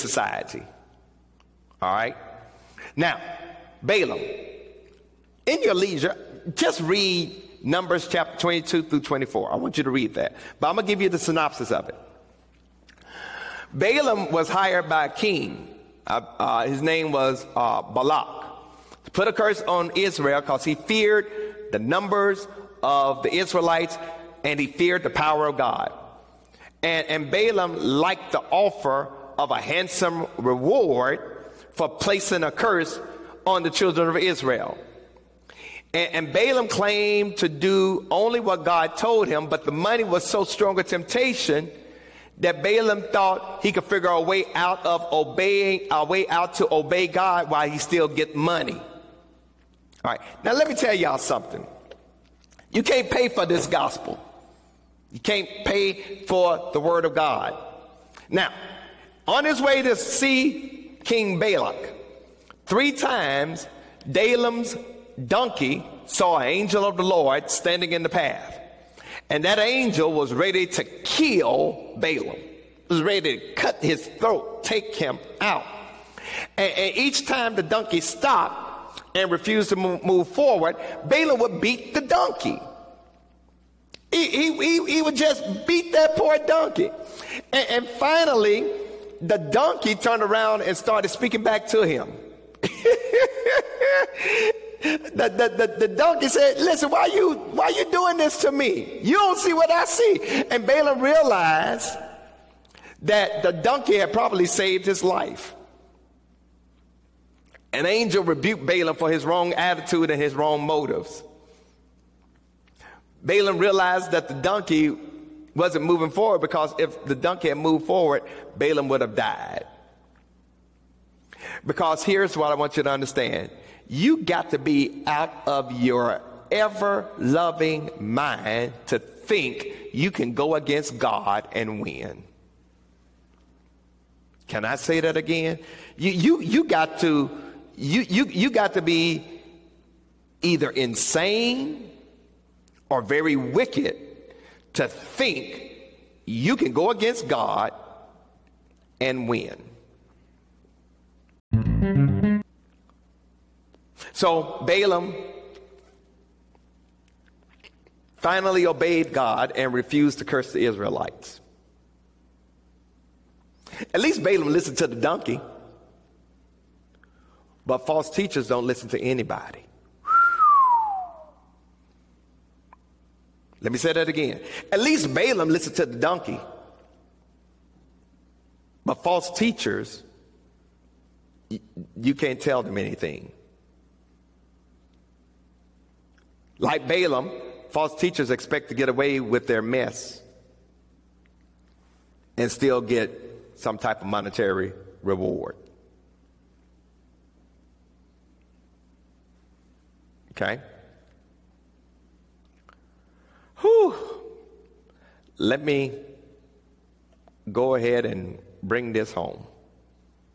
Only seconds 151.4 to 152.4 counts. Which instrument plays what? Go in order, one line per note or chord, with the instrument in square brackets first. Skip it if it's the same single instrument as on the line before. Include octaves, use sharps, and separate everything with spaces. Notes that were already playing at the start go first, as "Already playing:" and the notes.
[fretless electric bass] A2
A1
G3
C#3
G2
G#3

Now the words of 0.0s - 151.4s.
society. All right? Now, Balaam, in your leisure, just read Numbers chapter 22 through 24. I want you to read that. But I'm going to give you the synopsis of it. Balaam was hired by a king. Uh, uh, his name was uh, Balak to put a curse on Israel because he feared the numbers of the Israelites and he feared the power of God. And, and Balaam liked the offer of a handsome reward for placing a curse on the children of Israel. And, and, Balaam claimed to do only what God told him, but the money was so strong a temptation that Balaam thought he could figure a way out of obeying, a way out to obey God while he still get money. All right. Now let me tell y'all something. You can't pay for this gospel. You can't pay for the word of God. Now, on his way to see King Balak, three times Balaam's donkey saw an angel of the Lord standing in the path. And that angel was ready to kill Balaam, was ready to cut his throat, take him out. And, and each time the donkey stopped and refused to move, move forward, Balaam would beat the donkey. He, he, he, he, would just beat that poor donkey. And, and finally, the donkey turned around and started speaking back to him. the, the, the, the, donkey said, listen, why you, why you doing this to me? You don't see what I see. And Balaam realized that the donkey had probably saved his life. An angel rebuked Balaam for his wrong attitude and his wrong motives. Balaam realized that the donkey wasn't moving forward because if the donkey had moved forward, Balaam would have died. Because here's what I want you to understand. You got to be out of your ever loving mind to think you can go against God and win. Can I say that again? You, you, you got to, you, you, you got to be either insane or very wicked to think you can go against God and win.